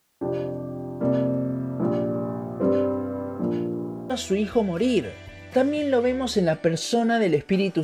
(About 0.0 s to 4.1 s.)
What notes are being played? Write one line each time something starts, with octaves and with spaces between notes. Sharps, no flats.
F2 C3 F3 D4 G4
F2 C3 G3 A#3
A#1 A#2 G3
G2 G3 C4 G4 C5
A#1 A#2 F3 A#3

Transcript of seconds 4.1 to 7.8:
a su Hijo morir. También lo vemos en la persona del Espíritu